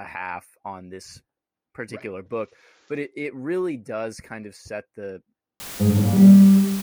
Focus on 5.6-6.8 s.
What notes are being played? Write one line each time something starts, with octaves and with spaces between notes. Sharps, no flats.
G#2
D3
A2
A#2
G3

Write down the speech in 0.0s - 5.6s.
half on this particular book. But it, it really does kind of set the